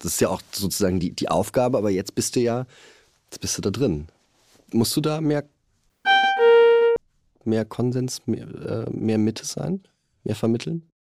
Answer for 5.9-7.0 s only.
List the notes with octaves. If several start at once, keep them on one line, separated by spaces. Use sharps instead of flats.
G5
A#4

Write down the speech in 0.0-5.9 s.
Das ist ja auch sozusagen die, die Aufgabe, aber jetzt bist du ja, jetzt bist du da drin. Musst du da mehr,